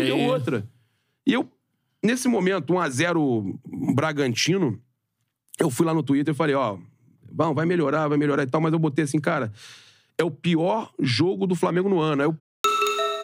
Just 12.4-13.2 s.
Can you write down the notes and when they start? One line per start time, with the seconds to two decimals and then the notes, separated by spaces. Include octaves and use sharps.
12.64 G#4 E6
12.82 G#4
12.87 E6
12.99 E5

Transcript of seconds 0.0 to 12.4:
deu outra. E eu, nesse momento, 1x0 Bragantino, eu fui lá no Twitter e falei, ó, bom, vai melhorar, vai melhorar e tal, mas eu botei assim, cara, é o pior jogo do Flamengo no ano.